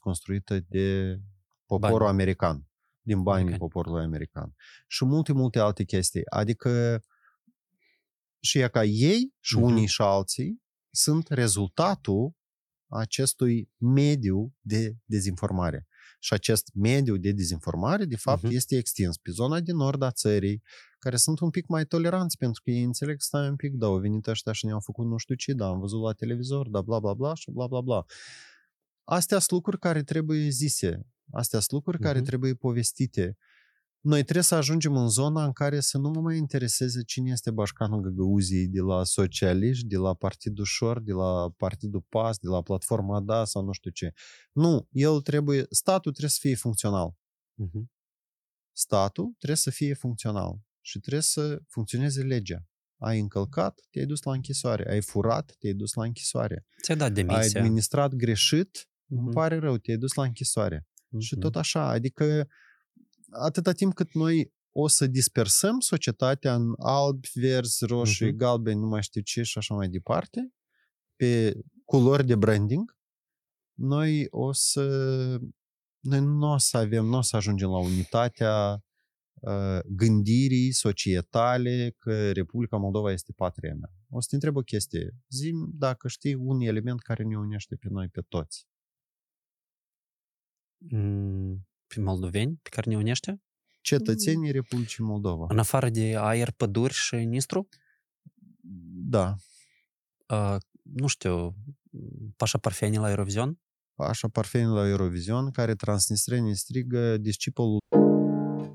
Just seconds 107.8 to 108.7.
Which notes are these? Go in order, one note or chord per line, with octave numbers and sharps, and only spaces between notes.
D3 G#3 F4 G#4 A#4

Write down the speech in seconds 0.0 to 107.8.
construită de poporul bani. american, din banii okay. poporului american. Și multe, multe alte chestii. Adică și e ca ei și uh-huh. unii și alții sunt rezultatul acestui mediu de dezinformare. Și acest mediu de dezinformare, de fapt, uh-huh. este extins pe zona din nord a țării, care sunt un pic mai toleranți, pentru că ei înțeleg, stai un pic, da, au venit ăștia și ne-au făcut nu știu ce, da, am văzut la televizor, da, bla, bla, bla și bla, bla, bla. Astea sunt lucruri care trebuie zise, astea sunt lucruri uh-huh. care trebuie povestite. Noi trebuie să ajungem în zona în care să nu mă mai intereseze cine este Bașcanul Găgăuzii de la socialiști, de la Partidul Șor, de la Partidul PAS, de la Platforma DA sau nu știu ce. Nu, el trebuie, statul trebuie să fie funcțional. Uh-huh. Statul trebuie să fie funcțional și trebuie să funcționeze legea. Ai încălcat, te-ai dus la închisoare. Ai furat, te-ai dus la închisoare. Ți-ai dat demisia. Ai administrat greșit, uh-huh. îmi mhm. pare rău, te-ai dus la închisoare. Uh-huh. Și tot așa, adică atâta timp cât noi o să dispersăm societatea în alb, verzi, roșii, uh-huh. galbeni, nu mai știu ce și așa mai departe, pe culori de branding, noi o să noi nu o să avem, nu o să ajungem la unitatea uh, gândirii societale că Republica Moldova este patria mea. O să te întreb o chestie. Zim dacă știi un element care ne unește pe noi pe toți. Mm, pe moldoveni pe care ne unește? Cetățenii Republicii Moldova. În afară de aer, păduri și nistru? Da. Uh, nu știu, Pașa Parfeni la Eurovision? Pașa Parfeni la Eurovision, care transnistrenii strigă discipolul